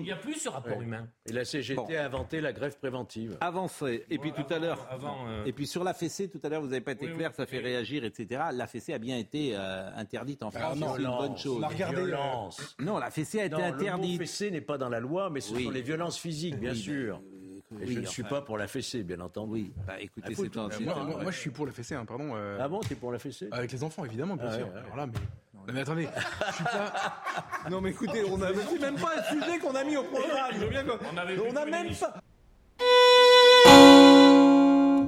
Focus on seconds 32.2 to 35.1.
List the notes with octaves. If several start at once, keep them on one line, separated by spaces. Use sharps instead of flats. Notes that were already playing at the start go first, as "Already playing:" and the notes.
B4
F3 C#4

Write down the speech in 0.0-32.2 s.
Il n'y a plus ce rapport humain. Et la CGT Bon. a inventé la grève préventive. Avancez. Et puis Ouais, tout à avant- l'heure. avant, euh, Et puis sur la fessée, tout à l'heure, vous n'avez pas été Oui, clair, oui. ça fait réagir, etc. La fessée a bien été euh, interdite en France. non, c'est une bonne chose. on a regardé, euh, Violence. Non, la fessée a été Non, le mot interdite. fessée n'est pas dans la loi, mais ce Oui. sont les violences physiques, bien Oui, sûr. mais, Et oui, je ne suis enfin, pas pour la fessée, bien entendu. Oui, bah écoutez, Ah, c'est tout- un. Moi, moi, moi, je suis pour le fessé, hein, pardon. euh, Ah bon, t'es pour la fessée? Avec les enfants, évidemment, bien Ah sûr. ouais, ouais. Alors là, mais... Non, mais attendez, je suis pas. Non, mais écoutez, on a. C'est même pas un sujet qu'on a mis au programme. Je veux bien qu'on- On avait on a même pas.